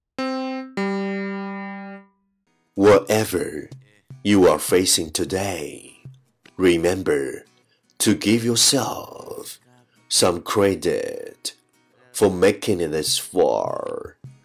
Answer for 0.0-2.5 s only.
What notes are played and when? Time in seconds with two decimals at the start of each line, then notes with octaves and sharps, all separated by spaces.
0.18 C4
0.77 G3